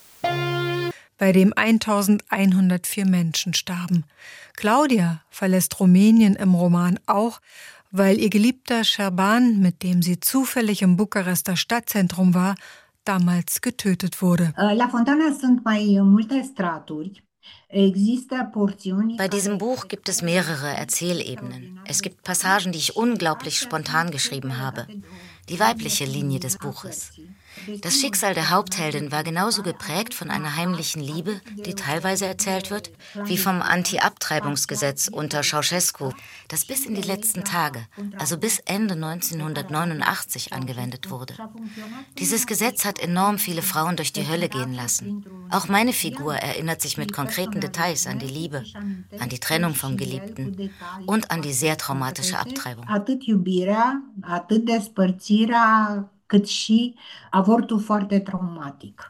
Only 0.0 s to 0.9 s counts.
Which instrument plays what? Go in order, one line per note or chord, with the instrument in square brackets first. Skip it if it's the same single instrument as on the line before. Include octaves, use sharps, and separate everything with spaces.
[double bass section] C#3 [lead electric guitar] F4 [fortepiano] F5